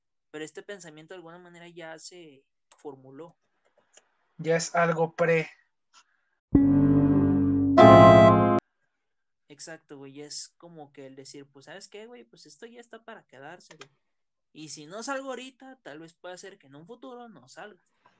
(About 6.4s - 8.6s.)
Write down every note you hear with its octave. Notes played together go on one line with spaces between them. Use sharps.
G1 G2 D3 C#4
B1 A2 F3 G#3 C4 F4 E5